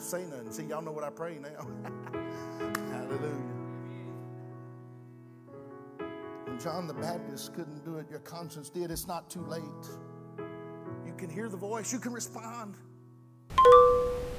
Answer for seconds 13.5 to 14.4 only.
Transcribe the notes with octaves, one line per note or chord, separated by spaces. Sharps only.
C6
B4
D6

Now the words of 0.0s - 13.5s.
to say nothing. See, y'all know what I pray now. Hallelujah. When John the Baptist couldn't do it, your conscience did. It's not too late. You can hear the voice, you can respond.